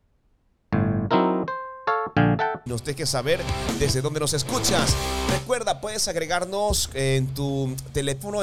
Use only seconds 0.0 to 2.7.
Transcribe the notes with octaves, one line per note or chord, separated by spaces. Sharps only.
G1 A2
F#3 C4 D#4 E4 A#4
C5
A4 C#5 F5
A#1 D3 F5 G5 G#5
A4 E5 F#5 G5 A5